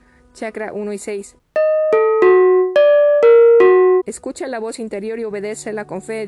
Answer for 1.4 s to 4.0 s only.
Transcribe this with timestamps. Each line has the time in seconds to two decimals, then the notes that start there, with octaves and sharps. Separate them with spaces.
1.56 D#5
1.93 A4
2.22 F#4
2.76 D5
3.23 A#4
3.60 F#4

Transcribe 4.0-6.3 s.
Escucha la voz interior y obedécela con fe.